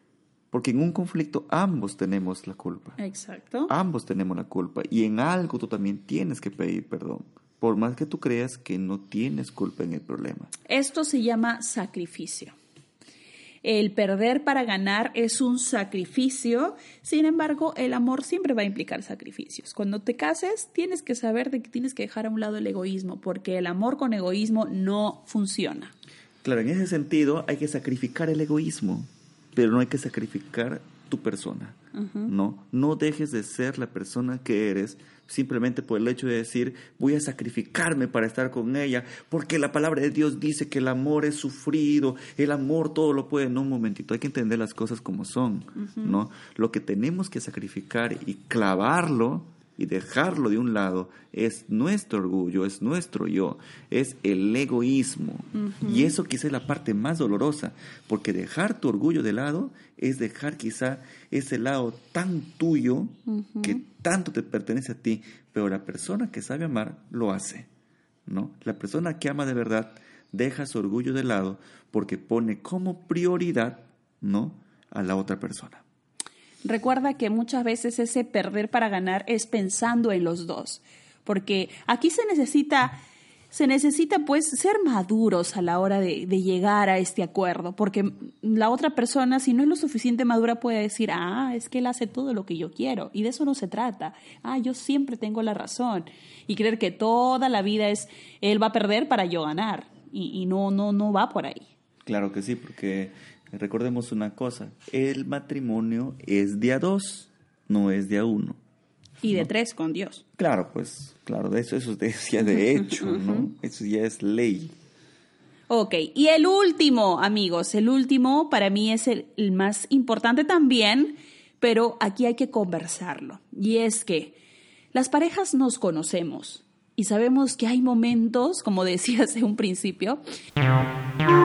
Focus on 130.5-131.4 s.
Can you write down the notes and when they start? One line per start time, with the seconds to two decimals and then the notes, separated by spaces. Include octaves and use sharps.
130.57 D3
130.62 C3
131.20 D#3
131.28 D3 F4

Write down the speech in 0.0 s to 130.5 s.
Porque en un conflicto ambos tenemos la culpa. Exacto. Ambos tenemos la culpa. Y en algo tú también tienes que pedir perdón por más que tú creas que no tienes culpa en el problema. Esto se llama sacrificio. El perder para ganar es un sacrificio, sin embargo, el amor siempre va a implicar sacrificios. Cuando te cases, tienes que saber de que tienes que dejar a un lado el egoísmo, porque el amor con egoísmo no funciona. Claro, en ese sentido hay que sacrificar el egoísmo, pero no hay que sacrificar tu persona. No, no dejes de ser la persona que eres simplemente por el hecho de decir voy a sacrificarme para estar con ella, porque la palabra de Dios dice que el amor es sufrido, el amor todo lo puede. No, un momentito, hay que entender las cosas como son, ¿no? Lo que tenemos que sacrificar y clavarlo y dejarlo de un lado es nuestro orgullo, es nuestro yo, es el egoísmo. Y eso quizá es la parte más dolorosa, porque dejar tu orgullo de lado es dejar quizá ese lado tan tuyo que tanto te pertenece a ti, pero la persona que sabe amar lo hace, ¿no? La persona que ama de verdad deja su orgullo de lado porque pone como prioridad, ¿no? a la otra persona. Recuerda que muchas veces ese perder para ganar es pensando en los dos, porque aquí se necesita se necesita pues ser maduros a la hora de, llegar a este acuerdo, porque la otra persona, si no es lo suficiente madura, puede decir, ah, es que él hace todo lo que yo quiero, y de eso no se trata, ah, yo siempre tengo la razón, y creer que toda la vida es, él va a perder para yo ganar, y, y no, no, no va por ahí. Claro que sí, porque Recordemos una cosa, el matrimonio es de a dos, no es de a uno. Y de tres con Dios. Claro, pues, claro, de eso, eso es ya de hecho, ¿no? Eso ya es ley. Ok, y el último, amigos, el último para mí es el, el más importante también, pero aquí hay que conversarlo. Y es que las parejas nos conocemos y sabemos que hay momentos, como decía hace un principio,